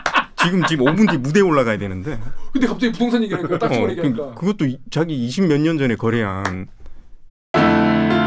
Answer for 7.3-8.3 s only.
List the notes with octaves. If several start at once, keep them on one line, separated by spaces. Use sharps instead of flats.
F2 D3 A3 E4
F4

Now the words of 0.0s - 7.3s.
지금 지금 5분 뒤 무대 에 올라가야 되는데. 근데 갑자기 부동산 얘기하니까 딱 어, 저거 그, 얘기하니까 그 것도 이- 자기 20몇 년 전에 거래한.